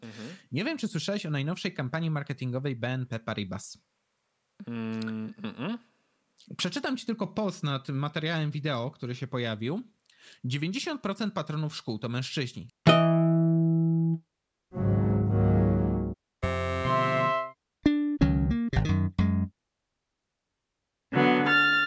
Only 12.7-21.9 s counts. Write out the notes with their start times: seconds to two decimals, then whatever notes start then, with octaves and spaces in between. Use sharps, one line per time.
12.87 E3 D#5
14.74 G#1 C#2 G#2 C#3 F#3
15.26 C#2 G#2 D#3 F#3 A#3
16.43 F2 C3
16.85 B2 D3 F3 E5 C6
17.86 D4
18.21 C#2 D#3 F#3 C#4
18.50 A#3
18.73 G#1 C3
18.85 F#2 D#3
19.18 F#2 G#3
21.13 D3 F#3 B3
21.48 F6 A6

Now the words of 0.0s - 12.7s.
Mhm. Nie wiem, czy słyszałeś o najnowszej kampanii marketingowej BNP Paribas. Mm, mm, Przeczytam ci tylko post nad materiałem wideo, który się pojawił. 90% patronów szkół to mężczyźni.